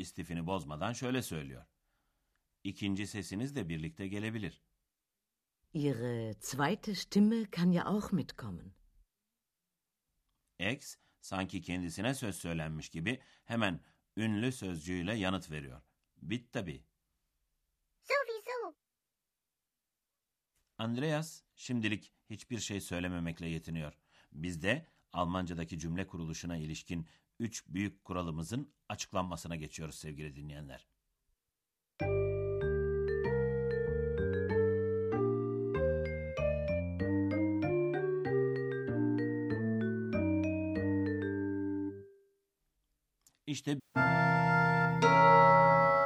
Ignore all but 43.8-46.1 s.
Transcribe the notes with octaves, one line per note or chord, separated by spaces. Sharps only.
E2 G2 C3 A#4 F5 A5
C#4 A#4 E5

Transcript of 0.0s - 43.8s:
istifini bozmadan şöyle söylüyor. İkinci sesiniz de birlikte gelebilir. Ihre zweite Stimme kann ja auch mitkommen. X sanki kendisine söz söylenmiş gibi hemen ünlü sözcüğüyle yanıt veriyor. Bit tabi. Sowieso. Andreas şimdilik hiçbir şey söylememekle yetiniyor. Biz de Almancadaki cümle kuruluşuna ilişkin üç büyük kuralımızın açıklanmasına geçiyoruz sevgili dinleyenler. İşte